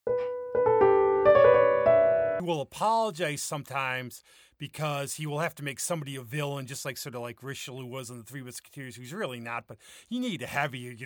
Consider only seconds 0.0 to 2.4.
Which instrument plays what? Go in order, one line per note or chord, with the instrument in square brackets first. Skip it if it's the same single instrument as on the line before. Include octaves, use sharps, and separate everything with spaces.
[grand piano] B4
B4
A4
G4
D5
C#5
B4
C#5
E5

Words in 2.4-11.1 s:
will apologize sometimes because he will have to make somebody a villain, just like sort of like Richelieu was in the Three Musketeers, who's really not. But you need a heavier, you